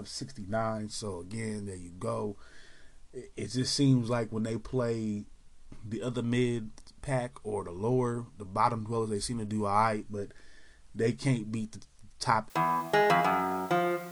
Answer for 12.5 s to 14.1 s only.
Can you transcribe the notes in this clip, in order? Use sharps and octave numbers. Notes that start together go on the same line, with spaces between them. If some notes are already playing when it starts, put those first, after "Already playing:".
E2
G#3
F2
F#2
F3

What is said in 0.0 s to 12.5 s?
up sixty nine. So again, there you go it just seems like when they play the other mid pack or the lower, the bottom dwellers, they seem to do all right, but they can't beat the top